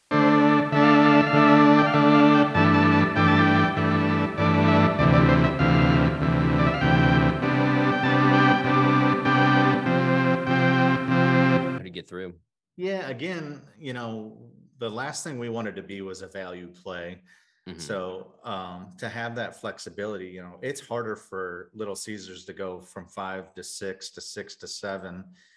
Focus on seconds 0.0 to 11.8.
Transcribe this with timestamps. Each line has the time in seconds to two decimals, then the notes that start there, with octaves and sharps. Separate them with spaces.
0.11 D3 A3 D4 C5
0.72 D3 A3 D4 E5
0.83 F5
0.94 E5
1.04 F5
1.15 E5
1.27 F5
1.33 D3 A3 D4 E5
1.79 G5
1.87 F5
1.93 D3 A3 D4 E5
2.14 F5
2.35 G5
2.55 G2 E3 A3 D4 A5
2.74 A5
2.92 A5
3.16 G2 E3 A3 D4 G5
3.28 A5
3.39 G5
3.76 G2 E3 A3 D4
4.38 G2 E3 A3 D4 D5
4.68 E5
4.99 D2 C3 E3 D5
5.14 D5
5.29 C5
5.44 E5
5.59 D2 C3 E3 F5
6.21 D2 C3 E3
6.59 D5
6.67 E5
6.74 F5
6.81 D2 C3 E3 G5
7.42 C3 G3 B3 D4
7.92 G5
8.03 C3 G3 B3 D4 A5
8.33 G5
8.64 C3 G3 B3 D4
9.25 C3 G3 B3 D4 G5
9.86 C3 F3 C4
10.47 C3 F3 C4 G5
11.08 C3 F3 C4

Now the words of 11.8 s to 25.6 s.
how do you get through yeah again you know the last thing we wanted to be was a value play Mm-hmm. So um, to have that flexibility, you know, it's harder for Little Caesars to go from five to six to six to seven.